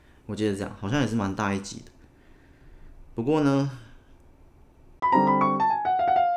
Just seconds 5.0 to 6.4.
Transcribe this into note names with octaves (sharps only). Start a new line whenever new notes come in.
B5
D3 G3 C4 A#5
B5
C#6
A5
G#5
F#5
F5
F#5
F5